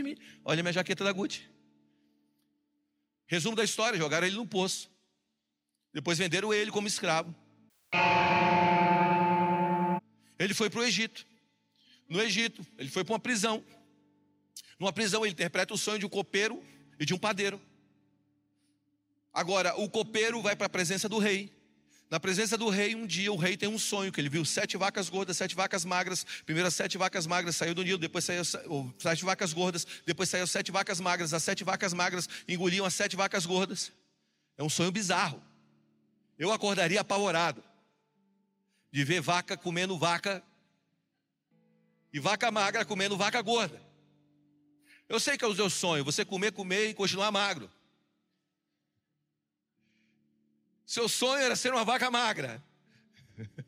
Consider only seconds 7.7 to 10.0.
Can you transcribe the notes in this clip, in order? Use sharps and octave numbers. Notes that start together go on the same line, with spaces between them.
F3 F#3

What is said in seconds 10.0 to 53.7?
Ele foi para o Egito. No Egito, ele foi para uma prisão. Numa prisão, ele interpreta o sonho de um copeiro e de um padeiro. Agora, o copeiro vai para a presença do rei. Na presença do rei, um dia o rei tem um sonho, que ele viu sete vacas gordas, sete vacas magras. Primeiro as sete vacas magras saiu do Nilo, depois saiu sete vacas gordas, depois saiu sete vacas magras. As sete vacas magras engoliam as sete vacas gordas. É um sonho bizarro. Eu acordaria apavorado de ver vaca comendo vaca e vaca magra comendo vaca gorda. Eu sei que é o seu sonho, você comer, comer e continuar magro. Seu sonho era ser uma vaca magra.